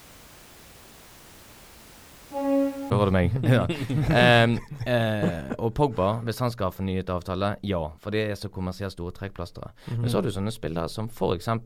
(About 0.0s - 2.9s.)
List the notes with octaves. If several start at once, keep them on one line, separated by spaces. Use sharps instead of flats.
C#4